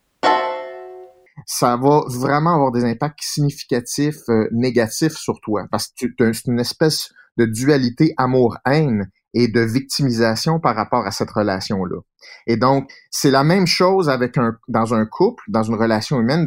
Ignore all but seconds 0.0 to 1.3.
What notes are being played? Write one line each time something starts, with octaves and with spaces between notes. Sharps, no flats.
D4 F#4 C5 E5 A5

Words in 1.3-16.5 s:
ça va vraiment avoir des impacts significatifs négatifs sur toi parce que c'est une espèce de dualité amour-haine et de victimisation par rapport à cette relation-là. Et donc, c'est la même chose avec un, dans un couple, dans une relation humaine,